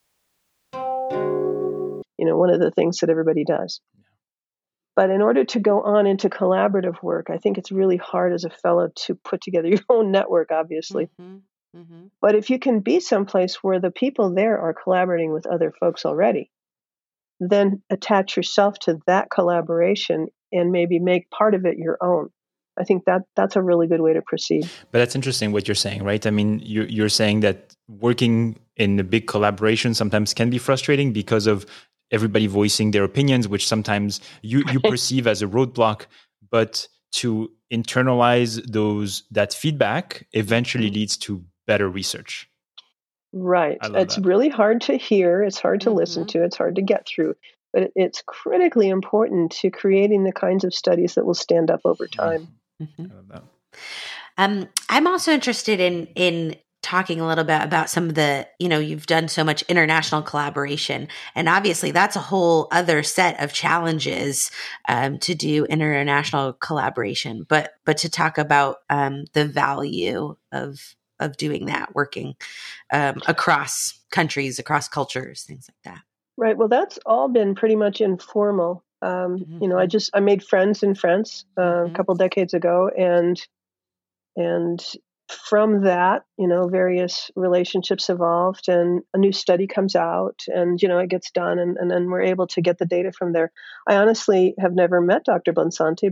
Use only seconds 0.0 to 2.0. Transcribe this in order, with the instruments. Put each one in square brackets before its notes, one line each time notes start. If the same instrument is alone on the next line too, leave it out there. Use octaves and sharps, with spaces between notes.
[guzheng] C4
[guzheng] D3 G#3 [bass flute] F#4